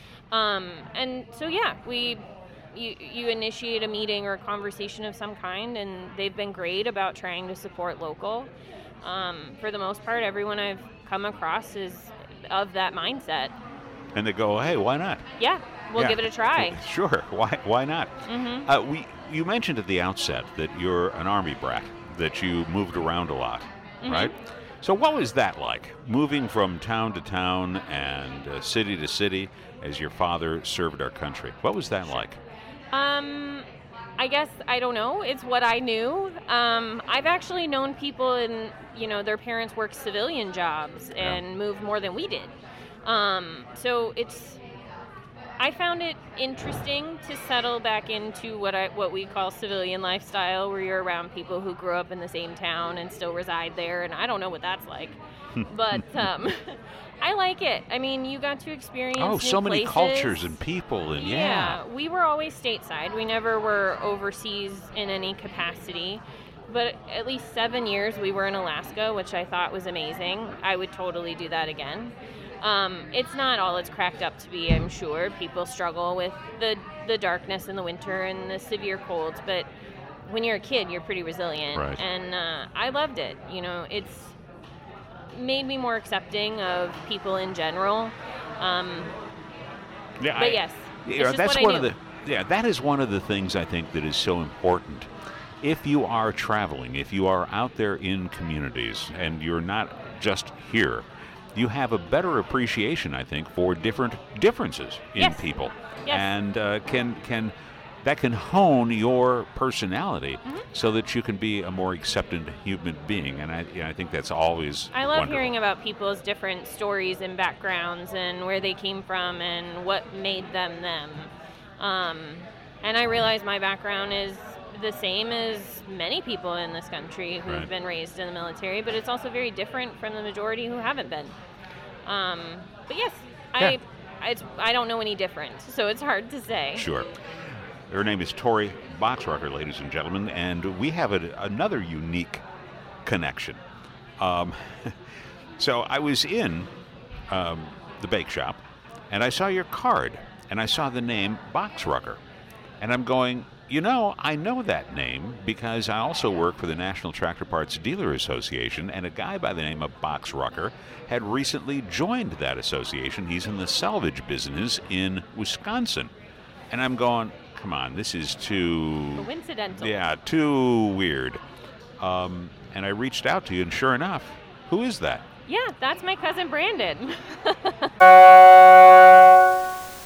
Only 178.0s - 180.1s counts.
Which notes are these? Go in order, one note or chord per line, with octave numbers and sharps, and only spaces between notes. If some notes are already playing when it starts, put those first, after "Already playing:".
Already playing: F#4 C#5 F#5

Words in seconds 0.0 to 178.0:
Um, and so yeah, we you you initiate a meeting or a conversation of some kind, and they've been great about trying to support local. Um, for the most part, everyone I've come across is of that mindset. and they go, "Hey, why not?" Yeah, we'll Yeah. give it a try. Sure. Why? Why not? hmm Uh, we you mentioned at the outset that you're an army brat, that you moved around a lot, Mm-hmm. right? So what was that like, moving from town to town and uh, city to city as your father served our country? What was that like? Um, I guess I don't know. It's what I knew. Um, I've actually known people in you know their parents worked civilian jobs Yeah. and moved more than we did. Um, so it's I found it interesting to settle back into what I what we call civilian lifestyle, where you're around people who grew up in the same town and still reside there, and I don't know what that's like, but um, I like it. I mean, you got to experience. Oh, so many places. cultures and people, and yeah. we were always stateside. We never were overseas in any capacity. But at least seven years we were in Alaska, which I thought was amazing. I would totally do that again. Um, it's not all it's cracked up to be, I'm sure. People struggle with the, the darkness in the winter and the severe colds, but when you're a kid, you're pretty resilient. Right. And uh, I loved it. You know, it's made me more accepting of people in general. Um, Yeah, but I- yes, it's Yeah, just that's one of the yeah, that is one of the things I think that is so important. If you are traveling, if you are out there in communities and you're not just here, you have a better appreciation, I think, for different differences in Yes. people, Yes. and uh, can can that can hone your personality Mm-hmm. so that you can be a more accepted human being. And I, yeah, I think that's always I love wonderful. hearing about people's different stories and backgrounds and where they came from and what made them them. Um, and I realize my background is the same as many people in this country who've Right. been raised in the military, but it's also very different from the majority who haven't been. Um, but yes, I, it's, I don't know any different, so it's hard to say. Sure. Her name is Tori Boxrucker, ladies and gentlemen, and we have a, another unique connection. Um, so I was in um, the Bake Shoppe, and I saw your card, and I saw the name Boxrucker, and I'm going, you know, I know that name because I also work for the National Tractor Parts Dealer Association, and a guy by the name of Boxrucker had recently joined that association. He's in the salvage business in Wisconsin. And I'm going, come on, this is too, Coincidental. yeah, too weird. Um, and I reached out to you, and sure enough, who is that? Yeah, that's my cousin Brandon.